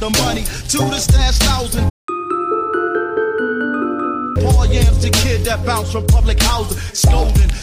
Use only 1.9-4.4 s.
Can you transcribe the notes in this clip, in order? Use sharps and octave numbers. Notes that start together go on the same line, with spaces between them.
F4 D#6
F4 E6
A4
F4 F#6
A4 G6
A4 G6
B3 F#6
D4 F#6
D#6
F4 E6
D#6
B3 E6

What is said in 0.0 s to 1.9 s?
the money, two to stash thousand.